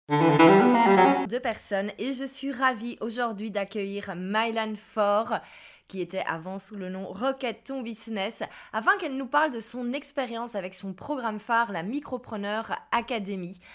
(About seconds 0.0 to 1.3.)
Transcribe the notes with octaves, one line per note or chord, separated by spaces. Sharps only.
D3
E3
D3
E3
G3
B3
A#3
G3
F#3
C#4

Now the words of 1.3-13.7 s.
de personnes et je suis ravie aujourd'hui d'accueillir Mylan Fort qui était avant sous le nom Rocket Ton Business, afin qu'elle nous parle de son expérience avec son programme phare, la Micropreneur Academy,